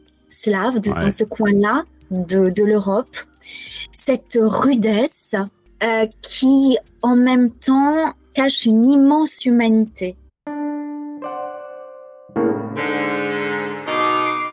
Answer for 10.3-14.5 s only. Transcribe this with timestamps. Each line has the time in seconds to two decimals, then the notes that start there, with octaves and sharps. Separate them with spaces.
10.47 D4
11.22 C5 D5 F#5
12.36 A2 C#3 A#3 D4
12.76 G#2 D3
13.86 B2 D#4 D6 C7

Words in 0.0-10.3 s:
slave, de, Ouais. ce coin-là de, de l'Europe, cette rudesse euh, qui en même temps cache une immense humanité.